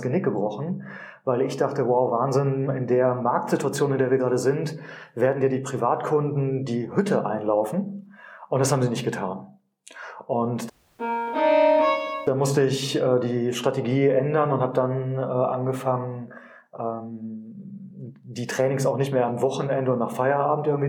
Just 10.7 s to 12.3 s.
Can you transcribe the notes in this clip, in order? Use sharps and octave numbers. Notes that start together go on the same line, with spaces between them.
A#3
D4 D#4
C#5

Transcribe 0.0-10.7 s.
Genick gebrochen, weil ich dachte, wow, Wahnsinn, in der Marktsituation, in der wir gerade sind, werden dir die Privatkunden die Hütte einlaufen und das haben sie nicht getan. Und